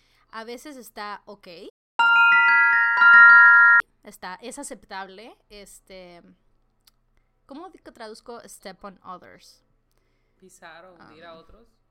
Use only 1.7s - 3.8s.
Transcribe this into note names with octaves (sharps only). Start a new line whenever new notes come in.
A#5 F6 F7
D#7
B6
G#6
A#6
B5 F6 G#6
A#6
G#6
A#6